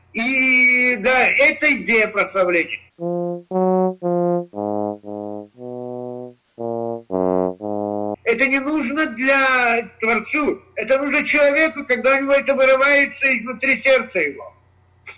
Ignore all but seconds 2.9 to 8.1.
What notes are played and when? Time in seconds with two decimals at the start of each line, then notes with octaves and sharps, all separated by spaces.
3.00 F3
3.52 F#3
4.03 F3
4.55 G#2
5.05 G#2
5.57 B2
6.59 A#2
7.11 F#2
7.62 G#2